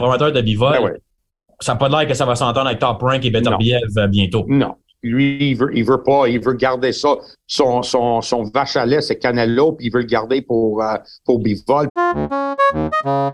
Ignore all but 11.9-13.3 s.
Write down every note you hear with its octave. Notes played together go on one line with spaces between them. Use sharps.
F4
D2
C#4
C#5
D#2
D#5
C#3